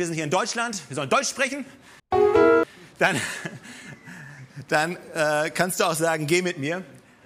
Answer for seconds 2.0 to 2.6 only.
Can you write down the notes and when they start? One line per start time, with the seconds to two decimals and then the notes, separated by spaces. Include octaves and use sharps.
2.12 F#4 G#4
2.35 E4 A#4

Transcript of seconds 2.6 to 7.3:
Dann, dann äh, kannst du auch sagen, geh mit mir.